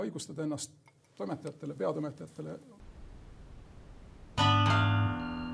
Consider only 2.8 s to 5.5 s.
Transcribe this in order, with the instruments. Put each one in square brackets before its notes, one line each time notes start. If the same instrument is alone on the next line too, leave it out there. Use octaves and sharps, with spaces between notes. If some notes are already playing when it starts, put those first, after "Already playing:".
[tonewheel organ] G#2 [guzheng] B3 D4 B5
[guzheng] E2 F5
[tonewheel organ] F6